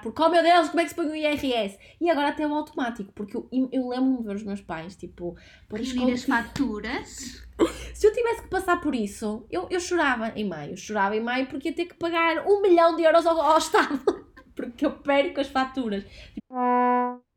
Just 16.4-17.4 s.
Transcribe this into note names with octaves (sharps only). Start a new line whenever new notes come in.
B3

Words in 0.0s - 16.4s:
porque, oh meu Deus, como é que se põe o IRS? E agora até o automático, porque eu, eu lembro-me de ver os meus pais, tipo, por as faturas. Se eu tivesse que passar por isso, eu, eu chorava em maio. Chorava em maio porque ia ter que pagar um milhão de euros ao, ao Estado porque eu perco as faturas. Tipo,